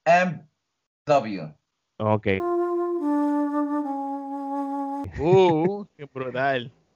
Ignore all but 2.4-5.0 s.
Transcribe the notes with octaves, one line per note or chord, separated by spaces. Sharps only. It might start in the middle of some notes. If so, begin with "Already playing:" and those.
Already playing: F4
D4
C#4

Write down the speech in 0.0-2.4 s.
SMW. Ok.